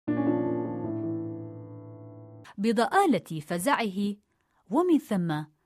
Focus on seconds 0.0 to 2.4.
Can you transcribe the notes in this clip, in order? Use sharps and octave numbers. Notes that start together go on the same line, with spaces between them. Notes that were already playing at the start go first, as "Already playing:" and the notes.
A#2 D4
C#4
F3 D4
A#2
F3
A2
E3